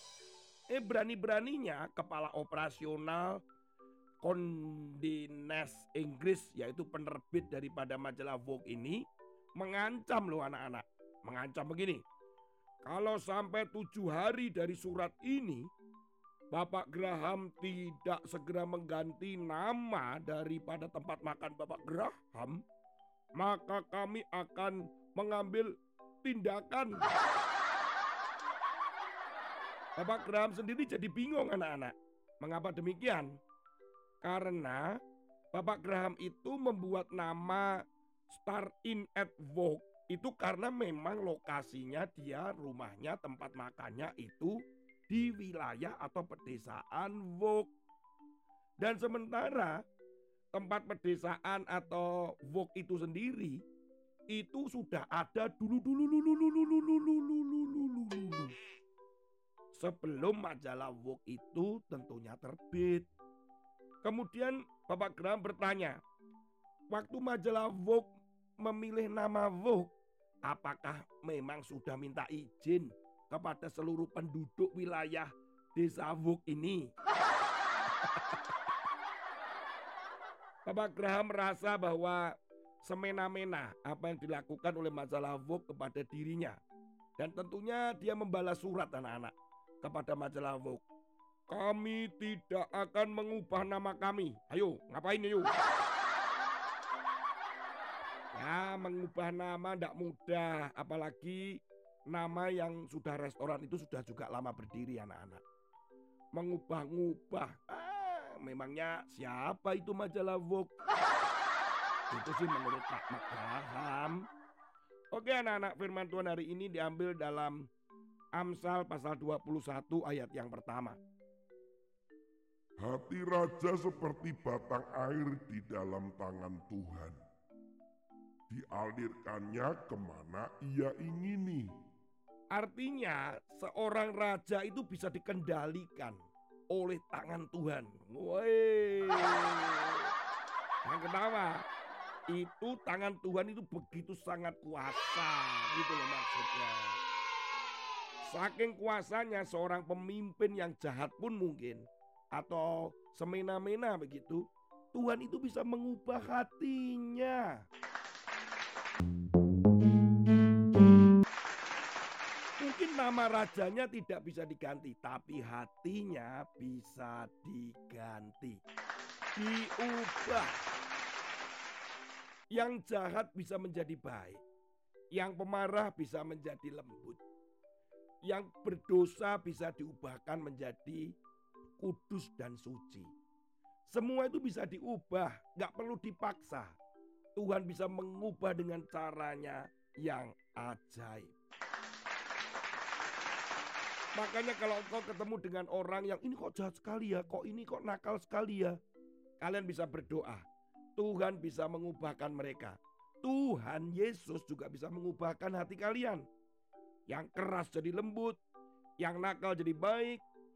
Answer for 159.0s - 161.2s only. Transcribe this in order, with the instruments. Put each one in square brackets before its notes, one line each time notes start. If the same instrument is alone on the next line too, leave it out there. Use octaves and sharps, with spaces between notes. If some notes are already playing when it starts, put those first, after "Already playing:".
Already playing: [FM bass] F2
F2
F#2
G#2
[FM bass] A2 [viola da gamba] G#3
[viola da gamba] A3
[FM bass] G#2 [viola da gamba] G3
[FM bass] G2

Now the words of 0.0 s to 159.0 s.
Eh berani-beraninya kepala operasional Kondines Inggris yaitu penerbit daripada majalah Vogue ini mengancam loh anak-anak. Mengancam begini. Kalau sampai tujuh hari dari surat ini, Bapak Graham tidak segera mengganti nama daripada tempat makan Bapak Graham, maka kami akan mengambil tindakan. Bapak Graham sendiri jadi bingung anak-anak. Mengapa demikian? Karena Bapak Graham itu membuat nama Star in at Vogue itu karena memang lokasinya dia rumahnya tempat makannya itu di wilayah atau pedesaan Vogue. Dan sementara tempat pedesaan atau Vogue itu sendiri itu sudah ada dulu dulu dulu dulu dulu dulu dulu dulu sebelum majalah Vogue itu tentunya terbit. Kemudian Bapak Graham bertanya, waktu majalah Vogue memilih nama Vogue, apakah memang sudah minta izin kepada seluruh penduduk wilayah desa Vogue ini? Bapak Graham merasa bahwa semena-mena apa yang dilakukan oleh majalah Vogue kepada dirinya. Dan tentunya dia membalas surat anak-anak kepada majalah Vogue. Kami tidak akan mengubah nama kami. Ayo, ngapain yuk? Ya mengubah nama tidak mudah Apalagi nama yang sudah restoran itu sudah juga lama berdiri anak-anak Mengubah-ngubah ah, Memangnya siapa itu majalah Vogue Itu sih menurut Pak Magraham Oke anak-anak firman Tuhan hari ini diambil dalam Amsal pasal 21 ayat yang pertama Hati raja seperti batang air di dalam tangan Tuhan dialirkannya ke mana ia ingini. Artinya seorang raja itu bisa dikendalikan oleh tangan Tuhan. Woi. Yang ketawa. Itu tangan Tuhan itu begitu sangat kuasa. Gitu loh maksudnya. Saking kuasanya seorang pemimpin yang jahat pun mungkin. Atau semena-mena begitu. Tuhan itu bisa mengubah hatinya.